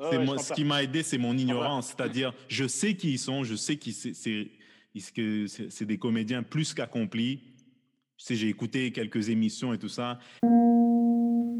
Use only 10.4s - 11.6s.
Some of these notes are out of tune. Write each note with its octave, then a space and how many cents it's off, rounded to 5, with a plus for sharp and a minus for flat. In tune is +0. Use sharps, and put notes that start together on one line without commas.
A#3 +15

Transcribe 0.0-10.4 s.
c'est moi, ce qui m'a aidé, c'est mon ignorance. C'est-à-dire, je sais qui ils sont, je sais qu'ils c'est, c'est, c'est des comédiens plus qu'accomplis. Tu sais, j'ai écouté quelques émissions et tout ça,